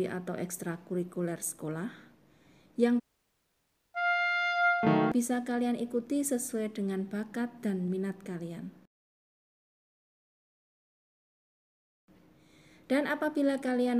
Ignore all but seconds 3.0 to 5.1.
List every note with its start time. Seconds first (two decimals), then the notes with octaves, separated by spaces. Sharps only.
3.96 F5
4.83 D#3 F#3 A3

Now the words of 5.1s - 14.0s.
bisa kalian ikuti sesuai dengan bakat dan minat kalian. Dan apabila kalian